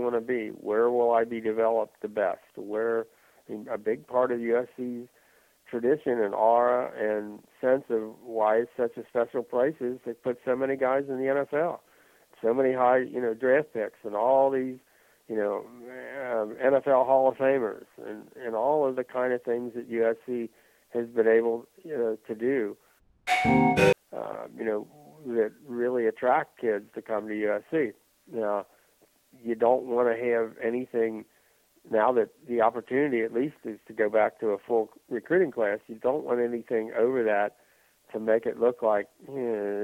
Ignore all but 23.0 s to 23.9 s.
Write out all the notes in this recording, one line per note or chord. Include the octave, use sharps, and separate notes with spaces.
F#5
C3 D#3 A#3
G#2 D#3 G3 B4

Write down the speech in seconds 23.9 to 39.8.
uh, you know, that really attract kids to come to USC. Now, you don't want to have anything now that the opportunity at least is to go back to a full recruiting class. You don't want anything over that to make it look like, yeah,